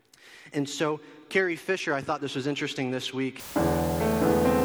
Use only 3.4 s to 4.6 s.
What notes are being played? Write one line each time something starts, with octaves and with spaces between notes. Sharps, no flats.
E1 E2 D3 D4
A3
E1 E2 D3 B3
C4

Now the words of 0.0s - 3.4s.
And so Carrie Fisher, I thought this was interesting this week.